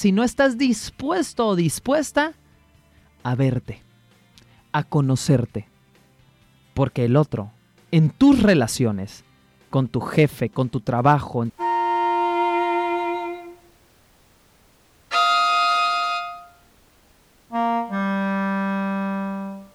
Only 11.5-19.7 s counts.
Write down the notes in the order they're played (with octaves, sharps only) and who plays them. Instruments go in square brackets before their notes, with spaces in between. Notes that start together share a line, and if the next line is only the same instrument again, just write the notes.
[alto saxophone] F4 [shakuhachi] A#5
[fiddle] F5 D#6
[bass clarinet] A#3
G3